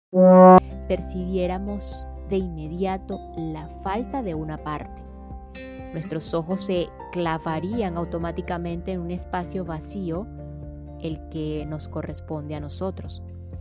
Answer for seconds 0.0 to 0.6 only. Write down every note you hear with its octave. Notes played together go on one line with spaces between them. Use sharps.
F#3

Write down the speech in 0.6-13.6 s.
percibiéramos de inmediato la falta de una parte. Nuestros ojos se clavarían automáticamente en un espacio vacío, el que nos corresponde a nosotros.